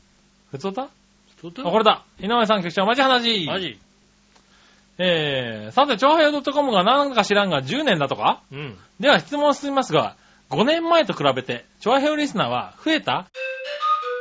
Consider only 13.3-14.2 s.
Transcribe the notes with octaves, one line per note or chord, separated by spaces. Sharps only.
C5
D5
D#6
B4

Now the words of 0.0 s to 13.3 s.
ふつおた？あ、とてこれだ。井上さん局長、マジ話。マジ えー、さて、長平 .com が何か知らんが10年だとか？うん。では質問を進みますが、5年前と比べて、長平リスナーは増えた？